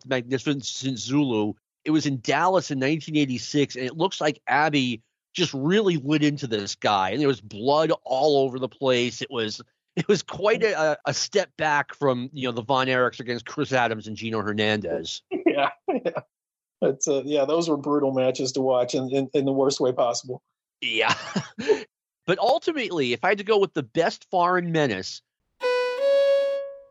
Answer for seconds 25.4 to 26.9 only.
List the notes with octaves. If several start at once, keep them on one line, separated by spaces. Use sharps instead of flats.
B4
C#5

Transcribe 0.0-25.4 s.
the Magnificent Zulu. It was in Dallas in 1986, and it looks like Abby just really lit into this guy, and there was blood all over the place. It was it was quite a, a step back from you know the Von Erichs against Chris Adams and Gino Hernandez. Yeah, yeah, it's uh, yeah, those were brutal matches to watch in, in, in the worst way possible. Yeah, but ultimately, if I had to go with the best foreign menace,